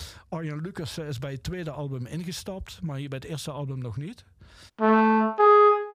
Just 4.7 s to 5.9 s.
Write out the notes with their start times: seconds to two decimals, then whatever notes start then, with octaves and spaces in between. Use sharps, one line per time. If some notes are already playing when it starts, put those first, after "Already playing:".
4.81 A3
5.39 G#4